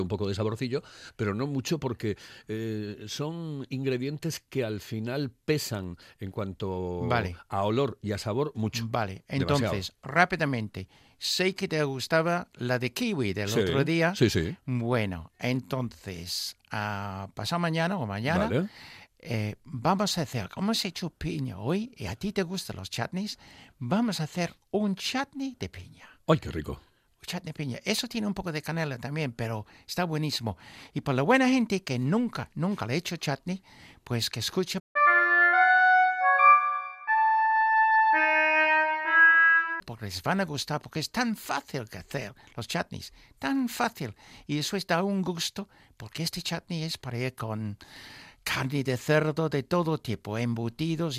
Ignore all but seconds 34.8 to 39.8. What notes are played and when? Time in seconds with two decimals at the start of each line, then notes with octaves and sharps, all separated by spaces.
34.96 D5
35.07 F4
35.53 F#5
36.23 C#5
36.39 D6
37.08 A5
38.14 D#4
39.06 E4